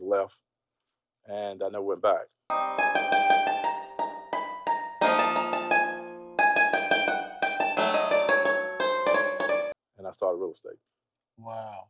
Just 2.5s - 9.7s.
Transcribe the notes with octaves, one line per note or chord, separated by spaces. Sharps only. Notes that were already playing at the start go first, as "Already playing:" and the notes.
Already playing: G3 C4 D#4
G#5
G5
G5
G5
A5
A#5
A#5
B5
A#5
F3 A#3 D#4 A#5
A5
A#5
A5
G#5
G#5
G#5
G5
G5
F#5
G5
A5
F#3 A3
D#5
D5
C#5
C#5
C5
D5
C#5
C#5
D5